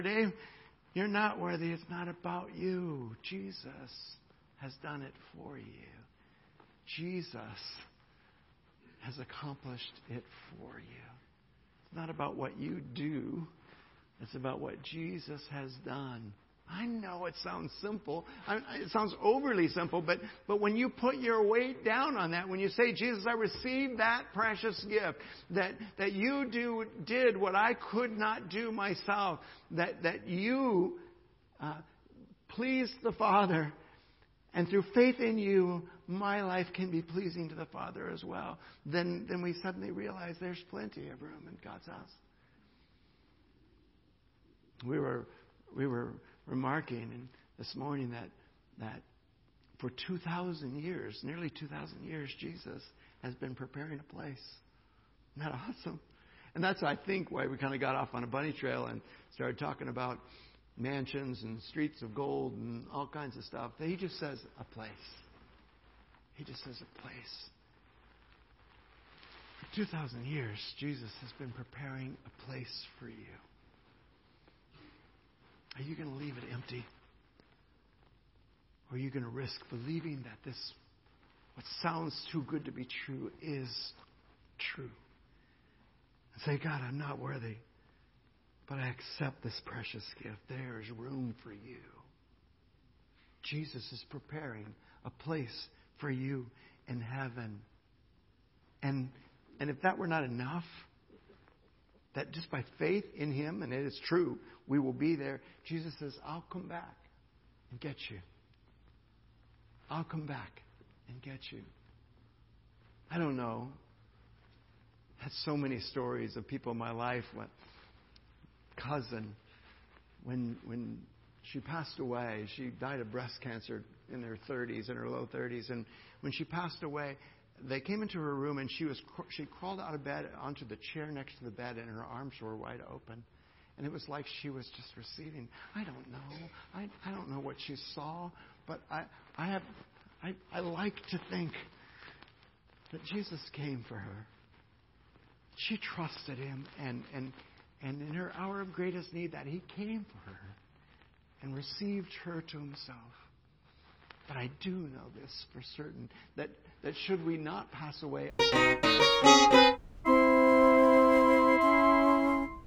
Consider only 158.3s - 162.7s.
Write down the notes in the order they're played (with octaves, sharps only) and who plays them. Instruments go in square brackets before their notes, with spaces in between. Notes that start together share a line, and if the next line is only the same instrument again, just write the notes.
[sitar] A#4
B2 D#4
A2 D#4
A#4 C#5
C4 C#4 G#4
C4 G#4 B4
[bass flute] C4 [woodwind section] E4 C6
[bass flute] C#4